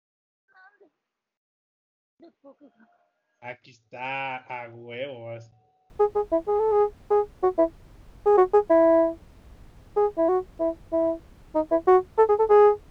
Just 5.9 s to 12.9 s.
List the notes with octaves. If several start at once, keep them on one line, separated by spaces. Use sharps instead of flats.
G#4
G#4
E4
G#4
A4
G#4
G#4
F#4
E4
G#4
F#4
G#4
E4
G#4
E4
F#4
E4
E4
D#4
E4
F#4
A4
G#4
A4
G#4